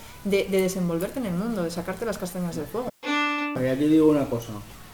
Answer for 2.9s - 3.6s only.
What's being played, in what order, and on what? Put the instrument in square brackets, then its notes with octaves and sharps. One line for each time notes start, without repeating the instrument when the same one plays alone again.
[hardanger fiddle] D4